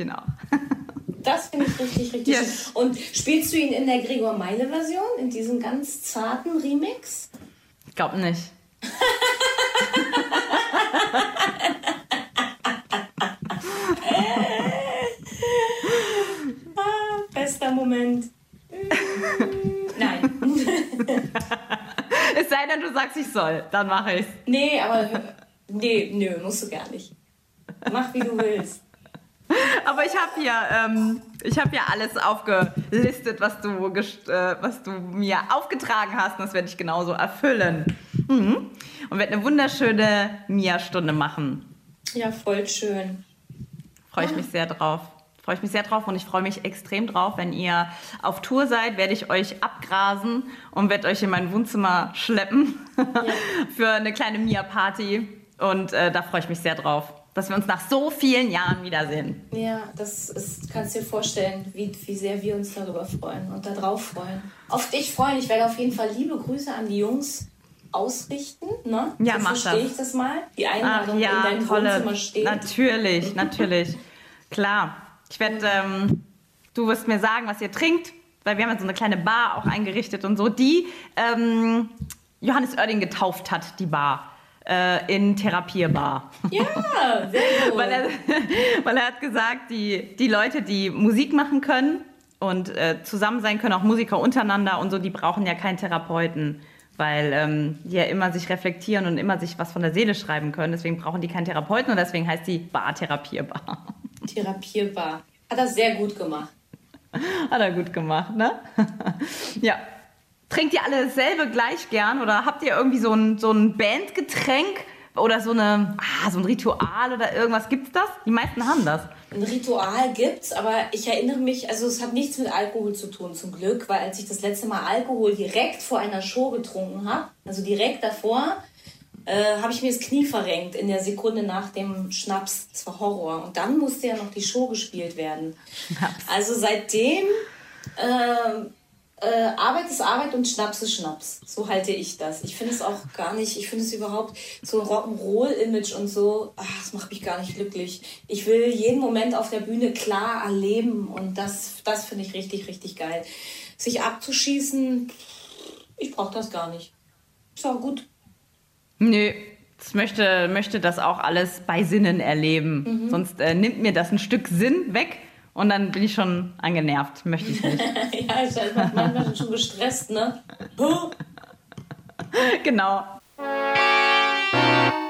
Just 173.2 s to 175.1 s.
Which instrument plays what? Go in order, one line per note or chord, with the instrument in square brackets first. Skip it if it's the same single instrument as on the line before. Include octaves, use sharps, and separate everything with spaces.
[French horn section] F#3 A3 C#4
[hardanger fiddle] F#4 D6 [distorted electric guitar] G4
[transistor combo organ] B2 C#4 F4 [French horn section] D#4 [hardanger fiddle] F#4 A5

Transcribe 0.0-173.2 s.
ihn auch. Das finde ich richtig, richtig Yes. schön. Und spielst du ihn in der Gregor Meile-Version, in diesem ganz zarten Remix? Ich glaube nicht. Ah, bester Moment. Es sei denn, du sagst, ich soll. Dann mache ich's. Nee, aber nee, nö, musst du gar nicht. Mach wie du willst. Aber ich habe hier, ähm, ich habe ja alles aufgelistet, was du, äh, was du mir aufgetragen hast. Und das werde ich genauso erfüllen. Mhm. Und werde eine wunderschöne Mia-Stunde machen. Ja, voll schön. Freue ich mich sehr drauf. Freue ich mich sehr drauf und ich freue mich extrem drauf, wenn ihr auf Tour seid, werde ich euch abgrasen und werde euch in mein Wohnzimmer schleppen für eine kleine Mia-Party. Und äh, da freue ich mich sehr drauf, dass wir uns nach so vielen Jahren wiedersehen. Ja, das ist, kannst dir vorstellen, wie, wie sehr wir uns darüber freuen und darauf freuen. Auf dich freuen. Ich werde auf jeden Fall liebe Grüße an die Jungs ausrichten. Ne? Ja, so mach verstehe das. ich das mal. Die Ach Einladung in ja, dein tolle. Wohnzimmer steht. Natürlich, natürlich. Klar. Ich werde, ähm, du wirst mir sagen, was ihr trinkt, weil wir haben ja so eine kleine Bar auch eingerichtet und so, die ähm, Johannes Oerding getauft hat, die Bar. Äh, in Therapierbar. Ja, sehr gut. weil, er, weil er hat gesagt, die, die Leute, die Musik machen können und äh, zusammen sein können, auch Musiker untereinander und so, die brauchen ja keinen Therapeuten, weil ähm, die ja immer sich reflektieren und immer sich was von der Seele schreiben können. Deswegen brauchen die keinen Therapeuten und deswegen heißt die Bar Therapierbar. Therapierbar. Hat das sehr gut gemacht. Hat er gut gemacht, ne? ja. Trinkt ihr alle dasselbe gleich gern oder habt ihr irgendwie so ein, so ein Bandgetränk oder so, eine, ah, so ein Ritual oder irgendwas? Gibt's das? Die meisten haben das. Ein Ritual gibt's, aber ich erinnere mich, also es hat nichts mit Alkohol zu tun, zum Glück, weil als ich das letzte Mal Alkohol direkt vor einer Show getrunken habe, also direkt davor, äh, habe ich mir das Knie verrenkt in der Sekunde nach dem Schnaps. Das war Horror. Und dann musste ja noch die Show gespielt werden. Also seitdem äh, äh, Arbeit ist Arbeit und Schnaps ist Schnaps. So halte ich das. Ich finde es auch gar nicht, ich finde es überhaupt so ein Rock'n'Roll-Image und so, ach, das macht mich gar nicht glücklich. Ich will jeden Moment auf der Bühne klar erleben und das, das finde ich richtig, richtig geil. Sich abzuschießen, ich brauche das gar nicht. Ist auch gut. Nö, ich möchte, möchte das auch alles bei Sinnen erleben. Sonst äh, nimmt mir das ein Stück Sinn weg und dann bin ich schon angenervt. Möchte ich nicht. ja, ich bin manchmal schon gestresst, ne? Genau,